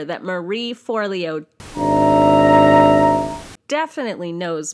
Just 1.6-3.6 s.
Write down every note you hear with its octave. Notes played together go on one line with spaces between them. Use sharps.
G#1 D4 E5 A#5